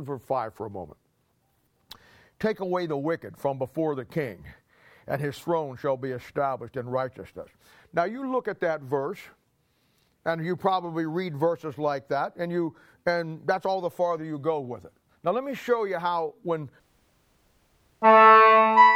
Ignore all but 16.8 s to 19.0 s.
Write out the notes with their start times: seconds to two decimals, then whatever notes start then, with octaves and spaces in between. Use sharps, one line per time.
18.04 A3 E5
18.77 B5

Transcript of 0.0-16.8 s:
for five for a moment. Take away the wicked from before the king, and his throne shall be established in righteousness. Now you look at that verse, and you probably read verses like that, and you and that's all the farther you go with it. Now let me show you how when